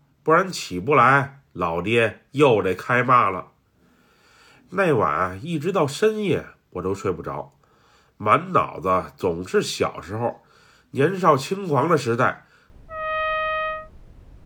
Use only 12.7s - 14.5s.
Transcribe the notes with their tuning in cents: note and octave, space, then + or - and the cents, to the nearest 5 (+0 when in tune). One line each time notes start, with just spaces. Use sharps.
D#5 +15